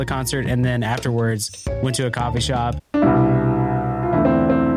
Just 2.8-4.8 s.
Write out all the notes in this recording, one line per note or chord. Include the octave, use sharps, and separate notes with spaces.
D4
C2 B2 G3 E4
F4
E2 D3 A3 E4
C4
D4
C4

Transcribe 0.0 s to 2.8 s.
the concert, and then afterwards went to a coffee shop,